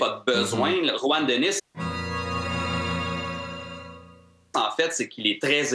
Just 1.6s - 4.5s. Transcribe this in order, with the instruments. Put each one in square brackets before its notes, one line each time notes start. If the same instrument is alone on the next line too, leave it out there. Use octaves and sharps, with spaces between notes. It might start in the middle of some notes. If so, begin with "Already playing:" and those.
[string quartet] F2 A#2 B4 C#5 D#6 F6